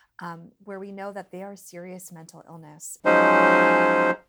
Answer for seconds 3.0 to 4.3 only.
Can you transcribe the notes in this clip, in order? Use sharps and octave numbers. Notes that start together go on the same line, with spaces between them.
F3 F#3 G#3 C#4 D#4 C5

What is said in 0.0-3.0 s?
um, where we know that they are serious mental illness.